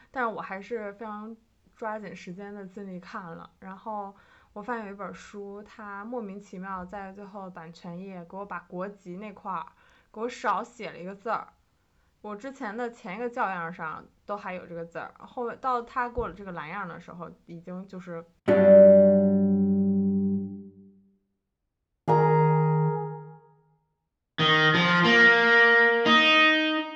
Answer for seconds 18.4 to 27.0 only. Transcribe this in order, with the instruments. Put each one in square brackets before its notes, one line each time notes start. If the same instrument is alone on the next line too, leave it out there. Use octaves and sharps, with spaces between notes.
[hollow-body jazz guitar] G2 F#3 G3 D4
[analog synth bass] D#3 [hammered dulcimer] G#4 A#4 A#5
[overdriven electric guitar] D#3
F3
A#3
D#4